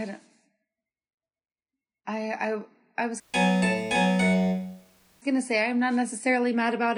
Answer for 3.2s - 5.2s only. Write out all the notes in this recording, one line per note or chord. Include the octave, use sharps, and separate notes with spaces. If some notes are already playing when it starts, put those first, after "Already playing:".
F#3 B3 G#5
A2 A5
F#3 B3 G#5
F#2 F#5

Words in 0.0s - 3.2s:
don't, I, I, I was